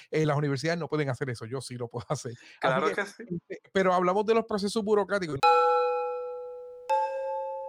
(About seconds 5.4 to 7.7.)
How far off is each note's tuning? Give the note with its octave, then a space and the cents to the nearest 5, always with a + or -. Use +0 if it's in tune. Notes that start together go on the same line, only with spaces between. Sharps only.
B4 +0 G#5 +0 E6 +25
C5 +45 A5 -20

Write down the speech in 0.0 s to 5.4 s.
Eh, las universidades no pueden hacer eso. Yo sí lo puedo hacer. Claro que, sí. Eh, pero hablamos de los procesos burocráticos.